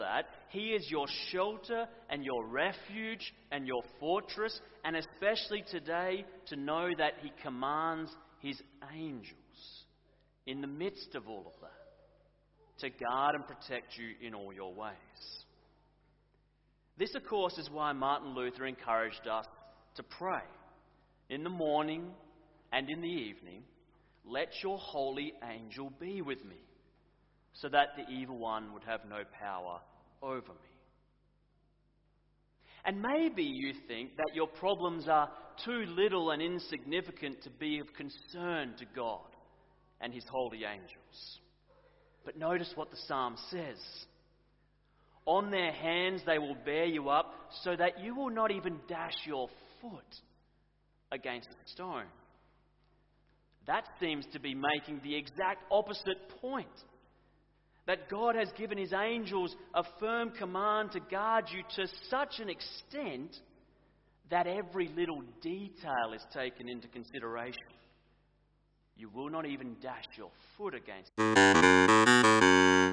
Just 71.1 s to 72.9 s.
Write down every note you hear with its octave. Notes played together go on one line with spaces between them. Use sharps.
A2
G2
E2
F#2
A2
B2
A2
F#2